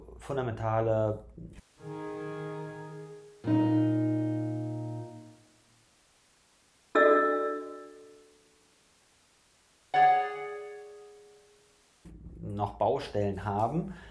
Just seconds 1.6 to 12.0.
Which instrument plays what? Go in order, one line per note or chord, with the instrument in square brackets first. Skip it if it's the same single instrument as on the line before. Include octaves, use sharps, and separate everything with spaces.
[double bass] D#3 [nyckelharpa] G#4
[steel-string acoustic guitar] A#2 D#4
[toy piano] D4 F#4 A4 D5 D#5 E6
[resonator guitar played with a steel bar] G#4 C#5 D5 F#5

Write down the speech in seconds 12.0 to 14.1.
noch Baustellen haben.